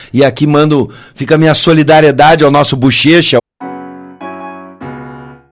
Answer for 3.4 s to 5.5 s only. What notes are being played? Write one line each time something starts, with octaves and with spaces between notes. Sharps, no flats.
F#2 C#3 F#3 B3 F#5 B5
F#2 F#3 C#4 E4 G#5 C#6
G#5 C#6
C#2 B2 G#3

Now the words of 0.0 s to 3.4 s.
E aqui mando, fica a minha solidariedade ao nosso Bochecha.